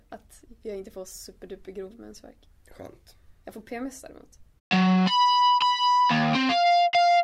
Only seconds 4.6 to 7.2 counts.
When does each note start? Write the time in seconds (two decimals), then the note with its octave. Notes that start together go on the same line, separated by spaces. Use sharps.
4.72 F#3
5.07 B5
5.62 B5
6.10 D#2
6.35 C4
6.50 F5
6.95 F5